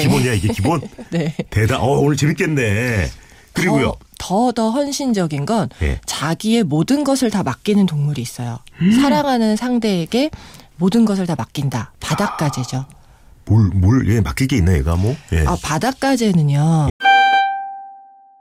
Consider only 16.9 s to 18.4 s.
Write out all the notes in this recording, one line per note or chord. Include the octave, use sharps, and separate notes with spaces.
G5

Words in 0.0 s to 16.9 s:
기본이야, 이게 기본? 네. 대단. 어, 오늘 재밌겠네. 그리고요. 더더 헌신적인 건 예. 자기의 모든 것을 다 맡기는 동물이 있어요. 음. 사랑하는 상대에게 모든 것을 다 맡긴다. 바닷가재죠. 뭘, 뭘, 예, 맡길 게 있나, 얘가 뭐? 예. 아, 바닷가재는요.